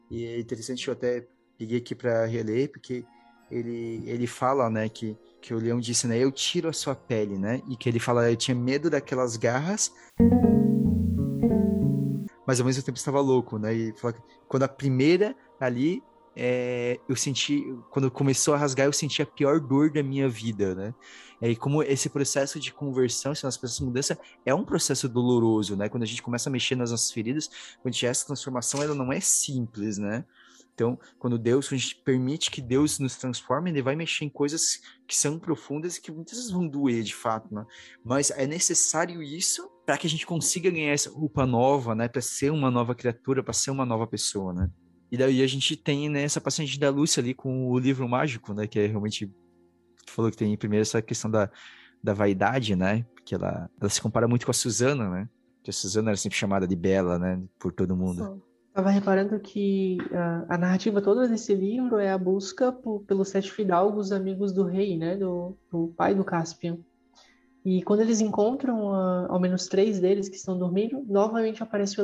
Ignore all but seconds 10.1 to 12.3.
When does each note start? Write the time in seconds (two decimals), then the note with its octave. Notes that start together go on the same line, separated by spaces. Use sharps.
10.20 F#2 A#3
10.32 B3
10.43 G#3 A#3
10.53 C#3
10.85 F2
11.18 C#3
11.43 A#3
11.50 F2 G3 A3
11.82 C#3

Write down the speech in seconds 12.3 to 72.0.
mas ao mesmo tempo estava louco, né? E fala que quando a primeira ali, é, eu senti, quando começou a rasgar, eu senti a pior dor da minha vida, né? E como esse processo de conversão, esse processo de mudança é um processo doloroso, né? Quando a gente começa a mexer nas nossas feridas, quando essa transformação, ela não é simples, né? Então, quando Deus, quando a gente permite que Deus nos transforme, ele vai mexer em coisas que são profundas e que muitas vezes vão doer de fato, né? Mas é necessário isso para que a gente consiga ganhar essa roupa nova, né? Para ser uma nova criatura, para ser uma nova pessoa, né? E daí a gente tem né, essa paciente da Lúcia ali com o livro mágico, né? Que é realmente. Falou que tem primeiro essa questão da, da vaidade, né? Porque ela, ela se compara muito com a Suzana, né? Que a Suzana era sempre chamada de Bela, né? Por todo mundo. Sim. Estava reparando que a, a, narrativa toda desse livro é a busca por, pelos sete fidalgos amigos do rei, né, do, do pai do Caspian. E quando eles encontram uh, ao menos três deles que estão dormindo, novamente aparece o